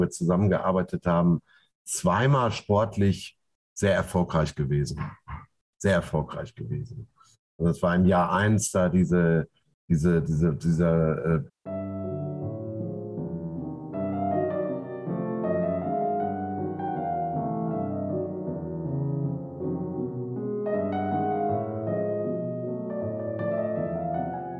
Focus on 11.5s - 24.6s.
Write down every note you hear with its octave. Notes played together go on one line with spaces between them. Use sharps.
G2 E5
D3 F#3
A2
F3 G#3
E2
C3 D#3
G2 E5
F5
D#3 F#3 D#5
D5
C3
F3 A3
F#2 D#5
E5
D#3 G#3 F5
F5
G2 F#5
D#3 F#3
G5
F#5
E2 F5
C3 E3 A3
F5
G2 E5
D#5
D#3 F#3 D5
E2
C#3 E3
F2
C3 D#3 F#3
B2
G#3
D#5
G2 E5
F#5
D#3 G#3 F#5
F5
A2 E5
F3 G#3 D#5
B2
F#3 A3
D5
A2 D#5
D5
F3 A3 D5
E5
D#5
E2 E5
E5
F5
C3 F3 F#5
G#5